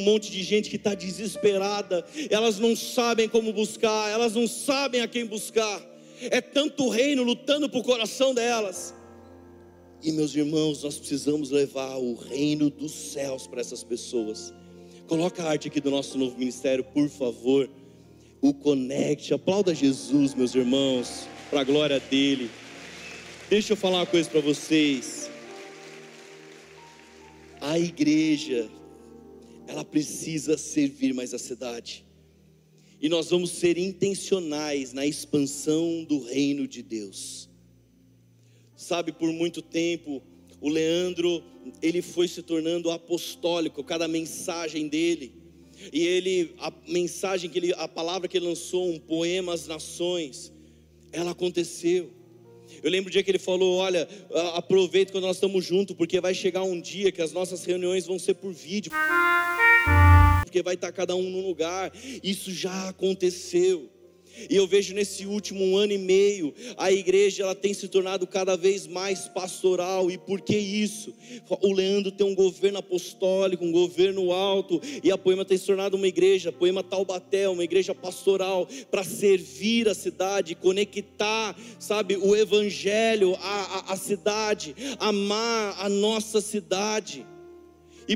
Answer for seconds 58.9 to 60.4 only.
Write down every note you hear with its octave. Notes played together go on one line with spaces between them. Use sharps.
D#4
F4
A#4
F2 D4
A#1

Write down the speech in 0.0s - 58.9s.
monte de gente que está desesperada. Elas não sabem como buscar, elas não sabem a quem buscar. É tanto reino lutando por coração delas. E meus irmãos, nós precisamos levar o reino dos céus para essas pessoas. Coloca a arte aqui do nosso novo ministério, por favor o conecte. Aplauda Jesus, meus irmãos, para a glória dele. Deixa eu falar uma coisa para vocês. A igreja, ela precisa servir mais a cidade. E nós vamos ser intencionais na expansão do reino de Deus. Sabe, por muito tempo, o Leandro, ele foi se tornando apostólico, cada mensagem dele e ele, a mensagem que ele, a palavra que ele lançou, um poema às nações, ela aconteceu. Eu lembro o dia que ele falou: Olha, aproveita quando nós estamos juntos, porque vai chegar um dia que as nossas reuniões vão ser por vídeo,